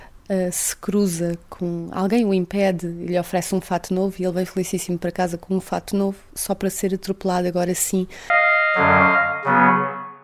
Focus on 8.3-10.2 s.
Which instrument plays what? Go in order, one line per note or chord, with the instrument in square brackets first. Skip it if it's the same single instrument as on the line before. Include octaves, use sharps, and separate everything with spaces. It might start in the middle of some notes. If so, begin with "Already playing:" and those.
Already playing: [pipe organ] D#5 F5
F#2 D3 F#3
C#3 F#3 B3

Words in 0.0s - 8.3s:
uh, se cruza com alguém, o impede e lhe oferece um fato novo e ele vem felicíssimo para casa com um fato novo só para ser atropelado agora sim